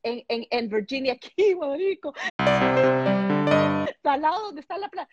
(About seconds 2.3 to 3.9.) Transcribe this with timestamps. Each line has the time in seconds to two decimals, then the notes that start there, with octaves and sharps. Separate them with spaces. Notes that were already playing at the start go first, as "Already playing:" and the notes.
2.39 C2
2.47 D5
2.61 C3
2.77 C5
2.83 C3
3.06 G3 D5
3.30 D3
3.47 D5
3.51 G2 D#5